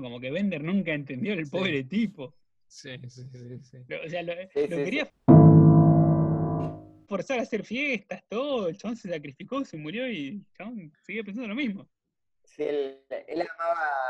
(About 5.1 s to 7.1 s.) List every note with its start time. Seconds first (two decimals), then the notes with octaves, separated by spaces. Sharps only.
5.28 G#1 F#2 E3 A3 E4